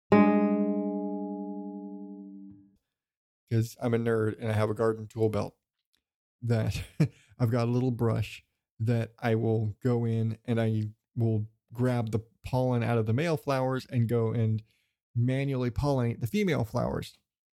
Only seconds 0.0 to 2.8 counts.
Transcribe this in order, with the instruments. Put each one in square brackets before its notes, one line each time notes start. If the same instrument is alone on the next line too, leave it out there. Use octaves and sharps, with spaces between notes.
[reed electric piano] G3 D4 [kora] G#3